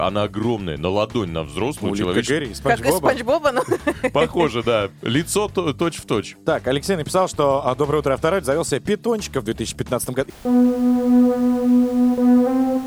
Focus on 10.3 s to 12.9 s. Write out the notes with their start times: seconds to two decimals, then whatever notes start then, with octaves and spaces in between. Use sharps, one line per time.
10.45 B3
12.18 B3
12.47 C4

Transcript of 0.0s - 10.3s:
Она огромная, на ладонь, на взрослую Улитка человеческую. Гэри из Как из Спанч Боба. Спанч Боба, ну. Похоже, да. Лицо то- точь в точь. Так, Алексей написал, что а, «Доброе утро, Авторадио» завел себе питончика в 2015 году.